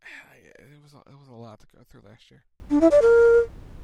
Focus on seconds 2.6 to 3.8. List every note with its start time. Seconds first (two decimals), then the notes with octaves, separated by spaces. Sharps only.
2.71 D4
2.81 E4
2.91 D5
3.02 A#4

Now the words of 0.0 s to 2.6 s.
It was a, it was a lot to go through last year.